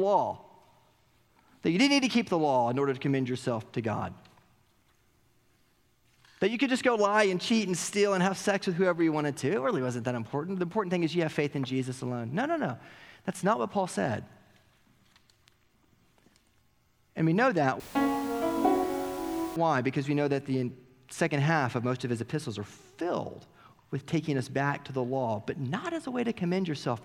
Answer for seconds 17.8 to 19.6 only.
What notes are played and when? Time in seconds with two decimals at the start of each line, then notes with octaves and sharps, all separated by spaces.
17.95 A#3 C#4
18.27 A#3
18.42 E4
18.57 C#4
18.64 F#4
18.87 C#4
19.18 E4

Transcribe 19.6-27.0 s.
Why? Because we know that the second half of most of his epistles are filled with taking us back to the law, but not as a way to commend yourself